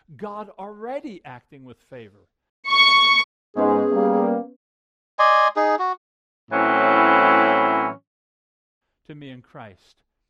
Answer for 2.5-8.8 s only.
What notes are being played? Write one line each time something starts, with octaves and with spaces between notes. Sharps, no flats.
C#6
G#2 G#3 B3 C#4 G#4 B4
G3 A#3
D5 D#5 G#5 C6
D#4 G#4
F#4
A2 E3 F#3 C4 C#4 E4